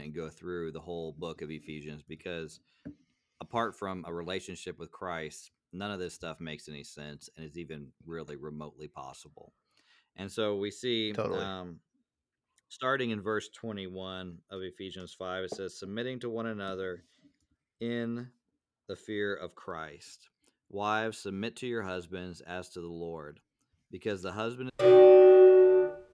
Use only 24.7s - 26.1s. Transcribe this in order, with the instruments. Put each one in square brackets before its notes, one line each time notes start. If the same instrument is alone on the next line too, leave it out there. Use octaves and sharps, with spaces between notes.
[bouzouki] D#3 D4 [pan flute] F#4